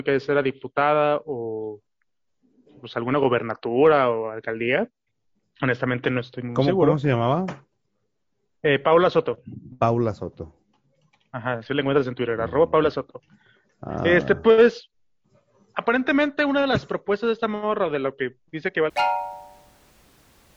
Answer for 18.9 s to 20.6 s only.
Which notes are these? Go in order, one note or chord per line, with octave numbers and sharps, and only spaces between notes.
D5 F#5 G#5 A#5 F6 C7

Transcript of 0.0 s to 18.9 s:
que debe ser a diputada o pues alguna gobernatura o alcaldía. Honestamente no estoy muy ¿Cómo, seguro. ¿Cómo se llamaba? Eh, Paula Soto. Paula Soto. Ajá, si la encuentras en Twitter, arroba Paula Soto. Ah, Este, pues, aparentemente una de las propuestas de esta morra de lo que dice que va a